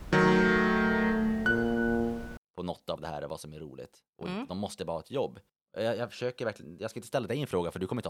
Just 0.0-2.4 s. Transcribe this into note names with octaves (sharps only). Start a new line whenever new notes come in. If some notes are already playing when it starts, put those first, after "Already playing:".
D#3 F#3 A3
A#2 F#6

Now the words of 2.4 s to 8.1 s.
på något av det här, vad som är roligt. Och Mm. de måste bara ha ett jobb. Jag, jag försöker verkligen, jag ska inte ställa dig en fråga för du kommer inte